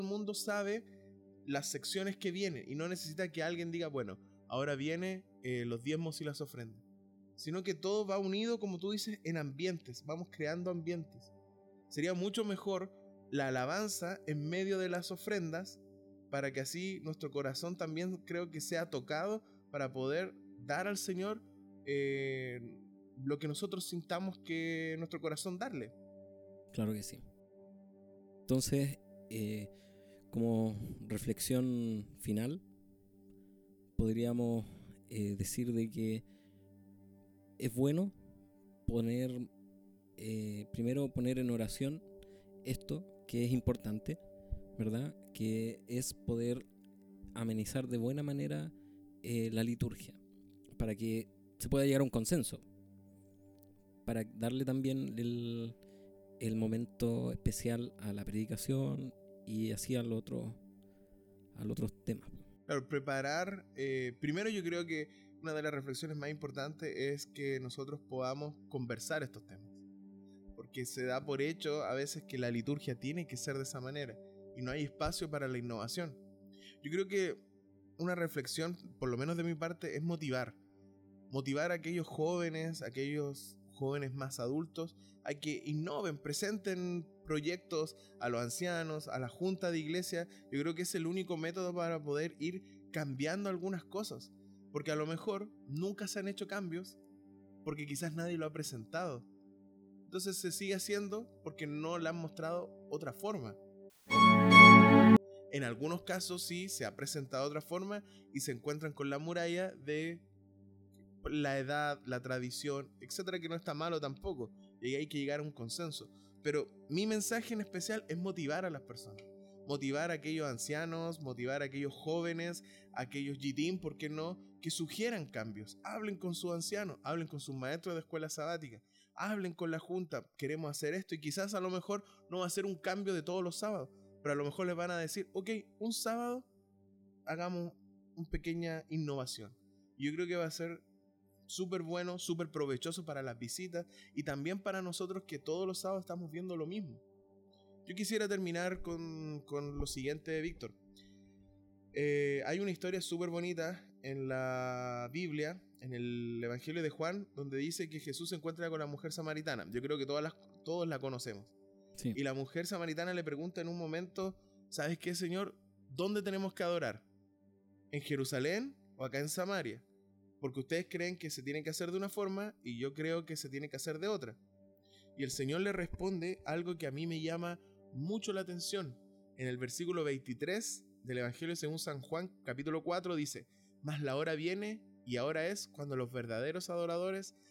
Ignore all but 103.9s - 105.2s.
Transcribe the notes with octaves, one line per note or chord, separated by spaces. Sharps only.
A2 F#3 A3 C#4 C#6
C#6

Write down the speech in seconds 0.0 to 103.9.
el mundo sabe las secciones que vienen y no necesita que alguien diga, bueno, ahora viene eh, los diezmos y las ofrendas. Sino que todo va unido, como tú dices, en ambientes. Vamos creando ambientes. Sería mucho mejor la alabanza en medio de las ofrendas para que así nuestro corazón también creo que sea tocado para poder dar al Señor eh, lo que nosotros sintamos que nuestro corazón darle. Claro que sí. Entonces, eh, como reflexión final, podríamos eh, decir de que es bueno poner, eh, primero poner en oración esto que es importante, ¿verdad? Que es poder amenizar de buena manera eh, la liturgia, para que se pueda llegar a un consenso, para darle también el, el momento especial a la predicación y así al otro, al otros temas. Claro, preparar, eh, primero yo creo que una de las reflexiones más importantes es que nosotros podamos conversar estos temas. Porque se da por hecho a veces que la liturgia tiene que ser de esa manera y no hay espacio para la innovación. Yo creo que una reflexión, por lo menos de mi parte, es motivar. Motivar a aquellos jóvenes, aquellos jóvenes más adultos, a que innoven, presenten proyectos a los ancianos, a la junta de iglesia. Yo creo que es el único método para poder ir cambiando algunas cosas. Porque a lo mejor nunca se han hecho cambios porque quizás nadie lo ha presentado. entonces se sigue haciendo porque no le han mostrado otra forma.